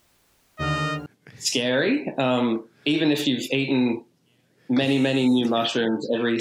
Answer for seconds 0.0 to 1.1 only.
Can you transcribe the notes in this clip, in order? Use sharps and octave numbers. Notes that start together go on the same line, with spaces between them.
D#2 D3 D#5 F6